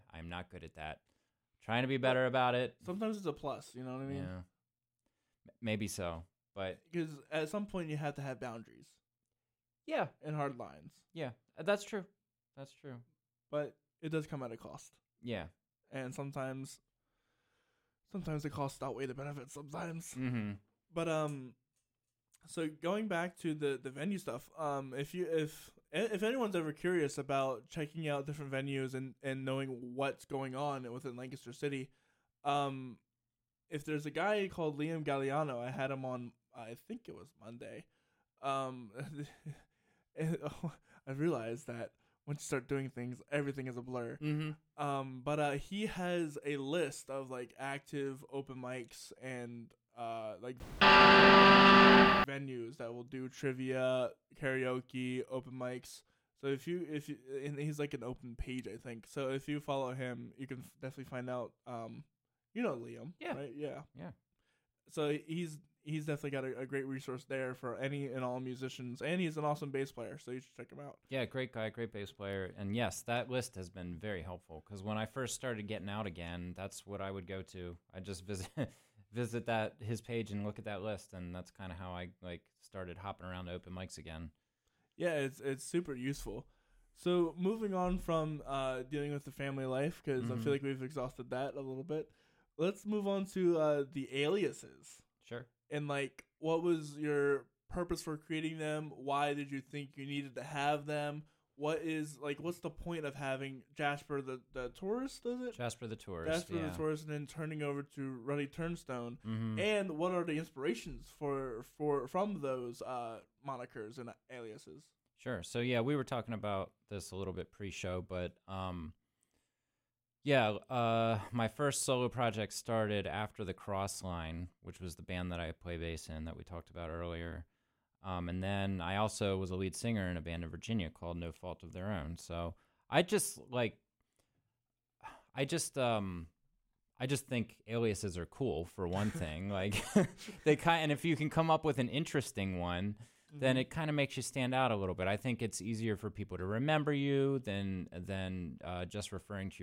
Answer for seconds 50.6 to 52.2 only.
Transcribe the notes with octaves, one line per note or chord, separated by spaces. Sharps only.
B2 G3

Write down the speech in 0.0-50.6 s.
I'm not good at that. Trying to be better about it. Sometimes it's a plus. You know what I mean? Yeah, maybe so, but Because at some point you have to have boundaries yeah, and hard lines, yeah, that's true. That's true. but it does come at a cost, Yeah. and sometimes sometimes the costs outweigh the benefits. Sometimes. Mm-hmm. But um, so going back to the the venue stuff, um, if you if if anyone's ever curious about checking out different venues and and knowing what's going on within Lancaster City, um, if there's a guy called Liam Galliano, I had him on. I think it was Monday. Um, I realized that once you start doing things, everything is a blur. Mm-hmm. Um, but uh, he has a list of like active open mics and uh like